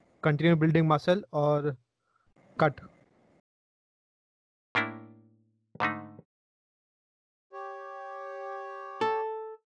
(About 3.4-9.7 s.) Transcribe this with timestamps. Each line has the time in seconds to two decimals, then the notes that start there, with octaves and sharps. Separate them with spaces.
4.75 A2 A#3 D4 E4
5.80 G#2 D3 A3 D#4
7.53 G4 C#5
9.01 A4